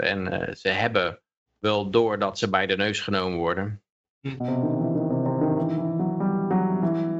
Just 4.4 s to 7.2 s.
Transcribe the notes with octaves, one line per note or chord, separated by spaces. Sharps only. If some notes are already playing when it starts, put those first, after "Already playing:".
Already playing: B2
C3
D#3
E3
D#3
C3
C3
D#3
E3
E3
F#3
G3
F#3
E3